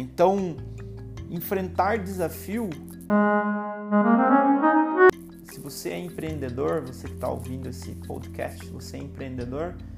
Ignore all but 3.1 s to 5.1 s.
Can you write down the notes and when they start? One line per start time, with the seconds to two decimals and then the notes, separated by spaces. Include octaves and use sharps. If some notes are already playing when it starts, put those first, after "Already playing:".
Already playing: G#3
3.91 G#3
4.03 A#3
4.17 C4
4.30 C#4
4.62 D#4
4.94 F#4